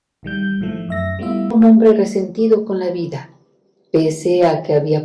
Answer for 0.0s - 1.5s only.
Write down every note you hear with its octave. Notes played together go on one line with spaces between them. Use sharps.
A1 D#3 G3 G6
A2 D#3 F3 A3
F#2 E5 A#6
G3 A3 B3 E4 F4 E5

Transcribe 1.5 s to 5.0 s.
un hombre resentido con la vida, pese a que había